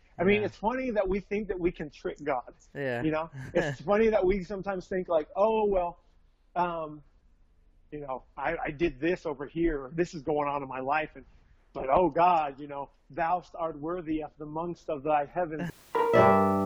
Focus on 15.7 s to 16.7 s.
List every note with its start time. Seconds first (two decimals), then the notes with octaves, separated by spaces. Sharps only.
15.95 A#4 B5
16.13 G2 D5 E5